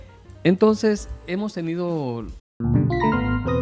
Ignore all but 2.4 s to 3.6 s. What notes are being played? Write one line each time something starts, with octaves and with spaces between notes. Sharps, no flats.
D2 A#2
F#2 B2 D3 G3
B1 F4 B6
D3 A3 A#5 B5 A#6
G#1 B3 C6 F6
E2 B2 C4 B4 D#6 A#6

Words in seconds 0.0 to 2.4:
Entonces, hemos tenido